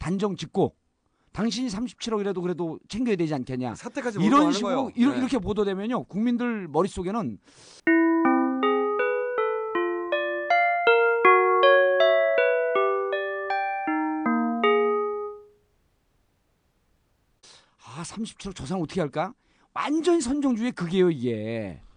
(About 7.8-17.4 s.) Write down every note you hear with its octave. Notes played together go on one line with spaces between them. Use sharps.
E4
C4
G#4
B4
A4
F4
D5
F5
A#4
F#4
C#5
E5
B4
G4
D5
G5
D#4
A#3
G#4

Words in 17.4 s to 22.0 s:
아, 37억 저 사람 어떻게 할까? 완전히 선정주의 그게요, 이게.